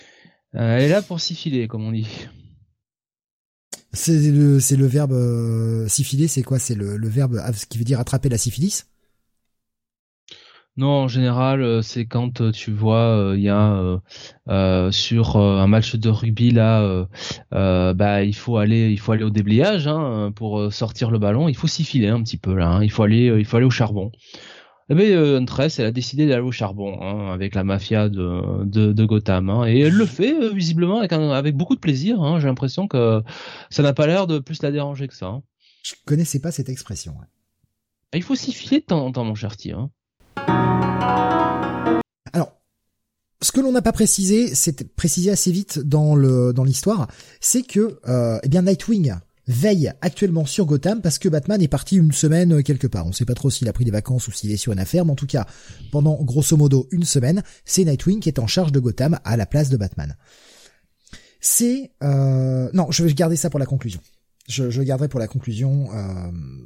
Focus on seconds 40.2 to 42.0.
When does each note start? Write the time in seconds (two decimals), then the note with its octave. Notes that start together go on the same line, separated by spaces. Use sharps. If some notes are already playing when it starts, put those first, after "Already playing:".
40.37 C#4
40.48 E2 B2 F#3 D#4
40.82 C#4
41.01 B3
41.08 C#4
41.17 D#4
41.31 E4
41.39 D#4
41.63 C#4
41.86 A#3 D#4 E4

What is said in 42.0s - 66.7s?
Alors, ce que l'on n'a pas précisé, c'est précisé assez vite dans le dans l'histoire, c'est que euh, eh bien Nightwing veille actuellement sur Gotham parce que Batman est parti une semaine euh, quelque part. On sait pas trop s'il a pris des vacances ou s'il est sur une affaire, mais en tout cas, pendant grosso modo une semaine, c'est Nightwing qui est en charge de Gotham à la place de Batman. C'est... Euh... Non, je vais garder ça pour la conclusion. Je, garderai pour la conclusion euh,